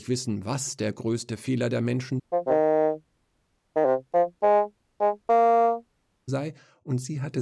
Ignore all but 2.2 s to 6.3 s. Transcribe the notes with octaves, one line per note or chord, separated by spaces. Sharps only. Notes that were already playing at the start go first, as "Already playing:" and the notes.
F3
C3
D#3
D#3
C3
F3
G#3
G#3
A#3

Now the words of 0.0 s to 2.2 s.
ich wissen, was der größte Fehler der Menschen